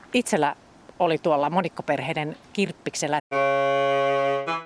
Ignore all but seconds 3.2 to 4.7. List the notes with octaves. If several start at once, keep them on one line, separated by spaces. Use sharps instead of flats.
C#3
E3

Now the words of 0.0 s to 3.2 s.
itsellä oli tuolla monikkoperheiden kirppiksellä.